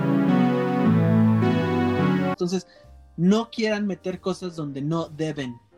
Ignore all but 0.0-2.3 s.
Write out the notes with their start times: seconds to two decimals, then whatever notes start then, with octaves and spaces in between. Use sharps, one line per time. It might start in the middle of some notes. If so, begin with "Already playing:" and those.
Already playing: C#3 E3 G3 C#4
0.28 C#3 F#3 B3 F#4
0.85 A2 E3 A3
1.42 G2 E3 B3 F#4
1.98 D3 F#3 C#4 F#4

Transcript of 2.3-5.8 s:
Entonces, no quieran meter cosas donde no deben.